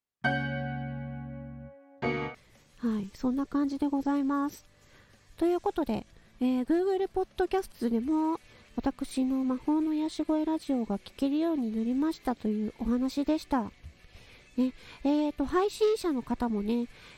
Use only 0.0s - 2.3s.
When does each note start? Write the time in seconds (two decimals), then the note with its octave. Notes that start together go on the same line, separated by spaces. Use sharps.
0.24 C#2 C#3 A#3 C#4 F#5 G6
2.02 D2 B2 D3 A#3 C#7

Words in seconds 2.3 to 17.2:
はい。そんな感じでございます。ということで、えー、Google Podcast でも、私の魔法の癒し声ラジオが聞けるようになりましたというお話でした。ね、えっ、ー、と、配信者の方もね、